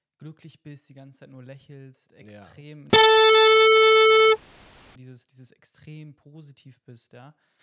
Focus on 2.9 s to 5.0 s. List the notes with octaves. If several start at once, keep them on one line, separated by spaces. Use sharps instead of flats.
A4 A5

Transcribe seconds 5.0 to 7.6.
dieses, dieses extrem positiv bist, ja.